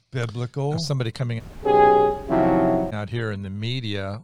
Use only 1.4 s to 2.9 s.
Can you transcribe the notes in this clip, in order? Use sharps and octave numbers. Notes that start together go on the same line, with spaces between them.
B1 C#4 G4 G#4
C3 D#3 F3 F#3 C#4 E4